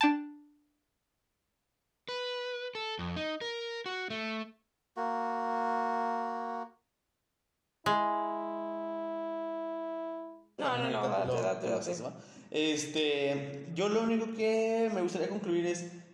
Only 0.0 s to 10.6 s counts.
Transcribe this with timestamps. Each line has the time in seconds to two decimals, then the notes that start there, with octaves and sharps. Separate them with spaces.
0.01 D4 G5 A5
2.09 B4
2.75 A4
2.99 F2
3.16 D#4
3.41 A#4
3.86 F#4
4.10 A3
4.97 A#3 F#4
7.86 G#3 E4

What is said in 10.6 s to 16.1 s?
no, no, no, date, date, date. Este, yo lo único que me gustaría concluir es,